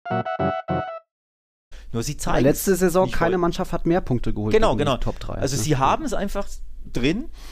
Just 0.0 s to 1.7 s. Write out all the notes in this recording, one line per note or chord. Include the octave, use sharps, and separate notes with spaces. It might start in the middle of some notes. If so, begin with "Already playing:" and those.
F5
A#2 F#3 E5 F#5
E5 F#5
F#2 C#3 E3 G3 E5 F#5
F2 C3 D#3 F#3 E5 F#5
E5